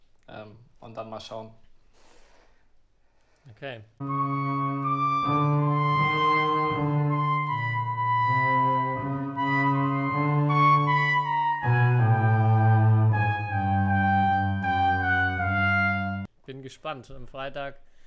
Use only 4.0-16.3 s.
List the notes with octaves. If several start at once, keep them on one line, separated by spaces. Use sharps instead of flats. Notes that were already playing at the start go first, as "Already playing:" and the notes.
Already playing: C#3
C#6
D6
D3
C6
D#3
D3
C6
A#2 B5
B5
C3
C#3
C#3 B5
C6
D3
C#6
B5
A#5
B2 G#5
A2 G5
G#2 G#5
G2 G5
G5
G2
F#2 G5
F#5
G2 F5